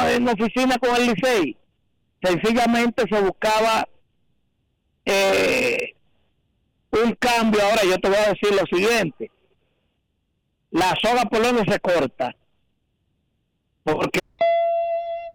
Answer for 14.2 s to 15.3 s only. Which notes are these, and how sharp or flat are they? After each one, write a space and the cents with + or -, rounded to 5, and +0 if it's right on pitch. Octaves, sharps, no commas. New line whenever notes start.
E5 +45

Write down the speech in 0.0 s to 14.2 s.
en oficina con el Licey sencillamente se buscaba eh, un cambio ahora yo te voy a decir lo siguiente la soga por donde se corta porque